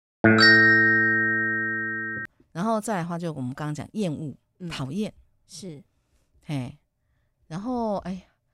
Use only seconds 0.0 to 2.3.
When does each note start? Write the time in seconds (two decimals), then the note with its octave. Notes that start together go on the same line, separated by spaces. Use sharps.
0.24 A2
0.38 E6 G6 A#6